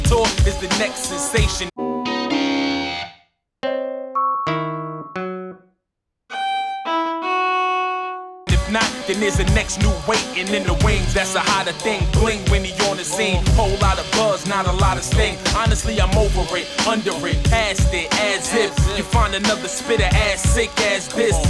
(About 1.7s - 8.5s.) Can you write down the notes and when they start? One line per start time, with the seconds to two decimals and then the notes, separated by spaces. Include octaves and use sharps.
1.78 D#2 B3
2.06 C#2 D#4
2.31 C#4 D#4 F5 G5
3.63 C4 C#5 D#5
4.15 C#6 E6
4.47 D#3 E4
5.16 F#3
6.30 G5
6.85 E4
7.22 F#4